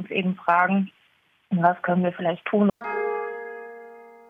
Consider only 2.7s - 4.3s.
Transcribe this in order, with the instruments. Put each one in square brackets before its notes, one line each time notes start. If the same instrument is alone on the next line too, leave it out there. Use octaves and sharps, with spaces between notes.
[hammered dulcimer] A#3 G#4